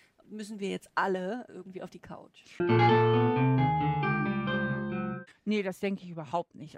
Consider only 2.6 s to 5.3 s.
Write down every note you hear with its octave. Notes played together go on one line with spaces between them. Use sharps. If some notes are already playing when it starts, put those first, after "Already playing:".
Already playing: F3
A#2 A4
G#4
A#2 A4
B3
C3
D#2 G#4
D3
C#2 G4
G3
C#2 C5
C#2
F#3